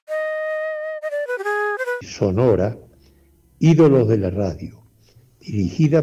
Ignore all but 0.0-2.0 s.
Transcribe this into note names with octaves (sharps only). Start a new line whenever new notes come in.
D#5
D#5
D5
B4
G4
G#4
C5
B4